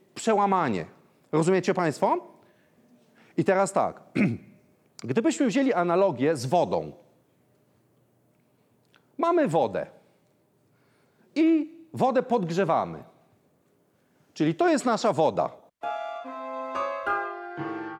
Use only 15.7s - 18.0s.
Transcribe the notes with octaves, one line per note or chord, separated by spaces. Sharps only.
E5 F5 G#5 D6
C4 C5 E5
C#5 D6 D#6
F4 G4 F6
A2 D#3 A5